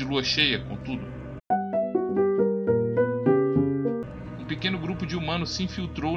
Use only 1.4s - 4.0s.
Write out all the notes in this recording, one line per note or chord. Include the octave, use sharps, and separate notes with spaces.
G3 F#5
E5
B3
F#4
G3
G4
G3 A#4
A#2 A#4
B3 B4
C#3 G4
C#3
A#3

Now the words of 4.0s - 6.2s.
um pequeno grupo de humanos se infiltrou